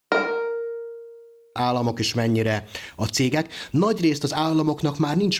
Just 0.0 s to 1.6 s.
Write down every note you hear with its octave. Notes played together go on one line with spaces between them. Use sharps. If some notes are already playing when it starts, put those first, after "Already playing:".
A#4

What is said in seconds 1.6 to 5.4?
államok, és mennyire a cégek. Nagy részt az államoknak már nincs